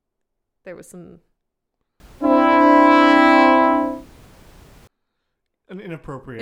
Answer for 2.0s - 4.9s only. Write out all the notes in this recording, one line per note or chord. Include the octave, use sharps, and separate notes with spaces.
C4 D4 E4